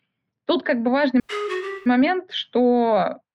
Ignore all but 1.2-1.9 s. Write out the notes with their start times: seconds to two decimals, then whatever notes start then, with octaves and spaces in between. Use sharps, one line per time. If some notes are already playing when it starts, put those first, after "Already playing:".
1.30 G#4
1.49 F#4
1.62 G4